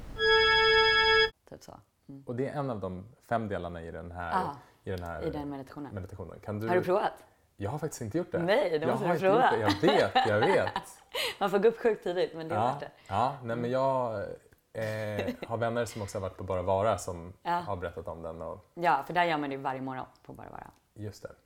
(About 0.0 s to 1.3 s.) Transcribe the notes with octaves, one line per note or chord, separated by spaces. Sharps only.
A4 G#6